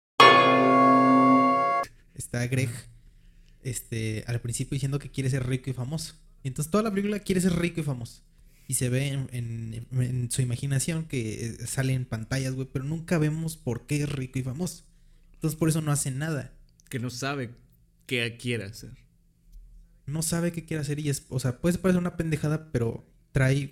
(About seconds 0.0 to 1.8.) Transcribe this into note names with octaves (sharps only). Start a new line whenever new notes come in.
A1 C3 F4 G#4 C#5 F5 C#6